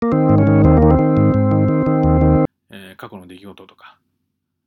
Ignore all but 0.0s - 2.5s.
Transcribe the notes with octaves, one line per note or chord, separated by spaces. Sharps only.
A#3
D#3 C4
G#2
C#4
D#3
D#2 C4
A#3
D#3
C4
D#3
G#2
G#2
D#3
D#3
D#3
D#2
D#3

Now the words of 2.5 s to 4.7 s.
えー過去の出来事とか